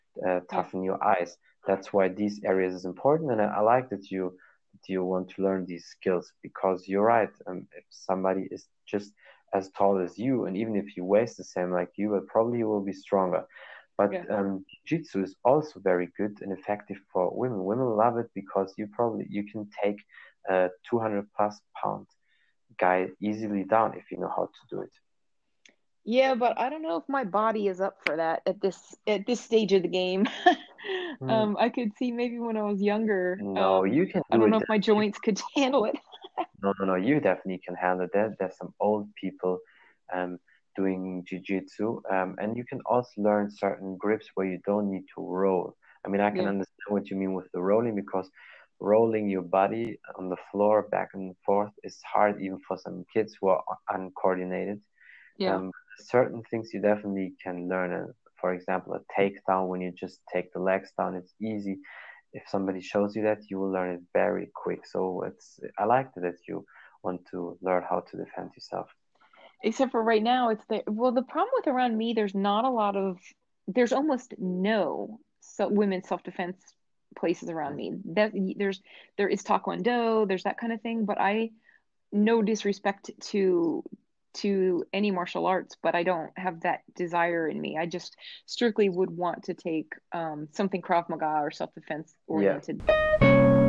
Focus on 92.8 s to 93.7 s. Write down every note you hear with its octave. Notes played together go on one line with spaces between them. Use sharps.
D#5
C3 G3 A#3 C#4 C#5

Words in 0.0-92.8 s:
uh, toughen your eyes. That's why these areas is important. And I, I like that you that you want to learn these skills because you're right. Um, if somebody is just as tall as you, and even if he weighs the same like you, but probably will be stronger. But yeah. um, jiu-jitsu is also very good and effective for women. Women love it because you probably you can take a 200 plus pound guy easily down if you know how to do it. Yeah, but I don't know if my body is up for that at this at this stage of the game. mm. um, I could see maybe when I was younger. No, um, you can. Do I don't know if my joints could handle it no, no, no, you definitely can handle that. There's some old people um, doing jiu-jitsu um, and you can also learn certain grips where you don't need to roll. I mean, I can yeah. understand what you mean with the rolling because rolling your body on the floor back and forth is hard even for some kids who are uncoordinated. Yeah. Um, certain things you definitely can learn. Uh, for example, a takedown when you just take the legs down, it's easy if somebody shows you that, you will learn it very quick. So it's I like that you want to learn how to defend yourself. Except for right now, it's the well. The problem with around me, there's not a lot of, there's almost no so women's self defense places around me. That there's there is Taekwondo, there's that kind of thing, but I, no disrespect to to any martial arts, but I don't have that desire in me. I just strictly would want to take um, something Krav Maga or self defense oriented, yeah.